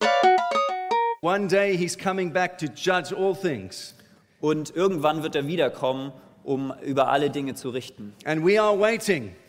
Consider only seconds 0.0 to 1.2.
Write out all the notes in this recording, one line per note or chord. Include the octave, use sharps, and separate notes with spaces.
B4 C#5 D5 F5
F#4
F5 B5
C#5 D#6
F#4
A#4